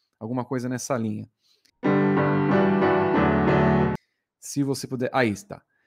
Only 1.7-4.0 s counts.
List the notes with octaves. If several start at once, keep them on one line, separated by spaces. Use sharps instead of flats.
G2 D3 G3 B3
G2 D3 G3 B3
G2 E3 G3 D4 F#4
G2 E3 G3 D4 F#4
E2 D3 F#3 A3 D4
E2 D3 F#3 A3 D4
B2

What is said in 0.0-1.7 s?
alguma coisa nessa linha.